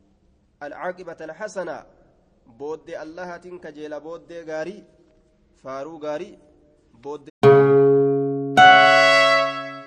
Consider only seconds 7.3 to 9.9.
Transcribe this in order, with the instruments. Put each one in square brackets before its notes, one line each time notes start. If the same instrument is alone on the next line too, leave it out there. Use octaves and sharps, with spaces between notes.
[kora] C#3
[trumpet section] C#5 E5 [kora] F#5